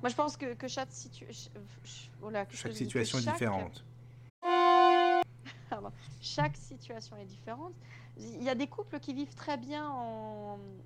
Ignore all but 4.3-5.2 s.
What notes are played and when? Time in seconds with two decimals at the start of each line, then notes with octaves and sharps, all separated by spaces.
4.44 F4 F#5